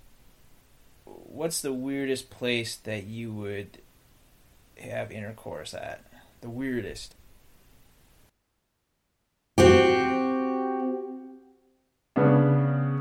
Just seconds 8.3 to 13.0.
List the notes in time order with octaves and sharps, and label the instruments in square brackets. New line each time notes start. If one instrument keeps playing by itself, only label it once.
[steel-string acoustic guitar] C4 F#4 G4
[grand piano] C#3 B3 D4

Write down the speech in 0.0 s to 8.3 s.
what's the weirdest place that you would have intercourse at? The weirdest.